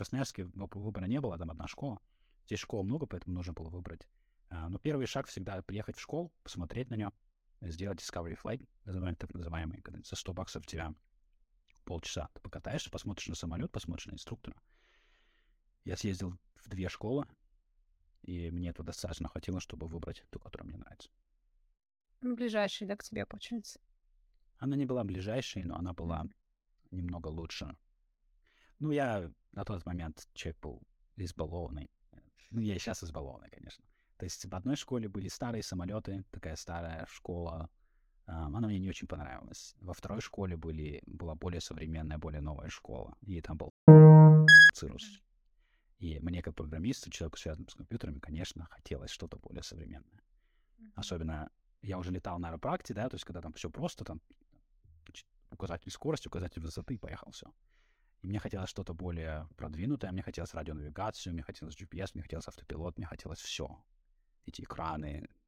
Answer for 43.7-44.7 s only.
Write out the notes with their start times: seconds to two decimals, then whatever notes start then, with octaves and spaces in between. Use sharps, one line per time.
43.88 D#3
44.48 G#6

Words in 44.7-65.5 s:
Цирус. И мне, как программисту, человеку, связанному с компьютерами, конечно, хотелось что-то более современное. Особенно я уже летал на аэропракте, да, то есть когда там все просто, там указатель скорости, указатель высоты, поехал все. И мне хотелось что-то более продвинутое, мне хотелось радионавигацию, мне хотелось GPS, мне хотелось автопилот, мне хотелось все. Эти экраны,